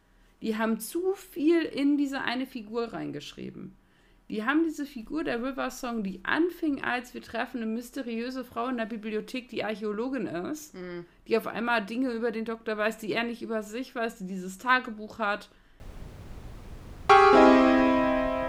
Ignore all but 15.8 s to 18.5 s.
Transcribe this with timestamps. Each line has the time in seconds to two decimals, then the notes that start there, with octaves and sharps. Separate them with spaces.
17.09 G4 G#4 G5 C#6 E6 F6
17.33 C4 E4 D#5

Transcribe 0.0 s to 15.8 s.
Die haben zu viel in diese eine Figur reingeschrieben. Die haben diese Figur der River Song, die anfing als wir treffen eine mysteriöse Frau in der Bibliothek, die Archäologin ist, mhm. die auf einmal Dinge über den Doktor weiß, die er nicht über sich weiß, die dieses Tagebuch hat.